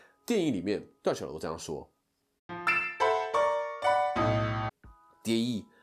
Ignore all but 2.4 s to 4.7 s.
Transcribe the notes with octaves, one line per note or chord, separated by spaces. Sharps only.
F3
E6 A6 C7 D7 E7
A4 C5 E5 F#5 B5
A#4 D5 C#6
D5 F#5 B5
B1 A2 D#6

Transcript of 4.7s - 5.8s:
：“蝶衣，